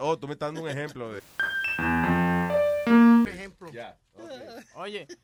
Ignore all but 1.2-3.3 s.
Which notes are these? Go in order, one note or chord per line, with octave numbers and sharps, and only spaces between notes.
G6
E7
E2
F2
D5
A#3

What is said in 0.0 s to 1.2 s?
Oh, tú me estás dando un ejemplo de.